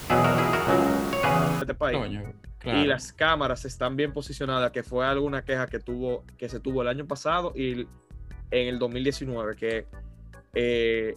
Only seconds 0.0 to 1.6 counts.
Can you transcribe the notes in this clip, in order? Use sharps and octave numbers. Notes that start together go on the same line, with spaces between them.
E2 B2 F#3 E4 G#4
F#4 A#4
E4 G#4
F#4 A#4
C#2 C#3 F#3
C#5
E2 C#3 E3 G#4 B4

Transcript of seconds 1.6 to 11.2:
este país. Y las cámaras están bien posicionadas, que fue alguna queja que tuvo, que se tuvo el año pasado y en el 2019, que eh,